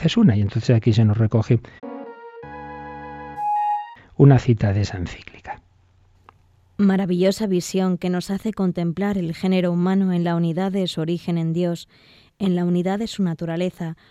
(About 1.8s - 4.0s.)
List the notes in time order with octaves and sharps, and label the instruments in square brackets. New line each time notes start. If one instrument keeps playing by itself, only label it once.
[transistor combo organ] A#3 B3 C#4
A#4
D2 B4 G#5
[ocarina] G#5
[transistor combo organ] A#5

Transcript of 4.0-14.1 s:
una cita de esa encíclica. Maravillosa visión que nos hace contemplar el género humano en la unidad de su origen en Dios en la unidad de su naturaleza,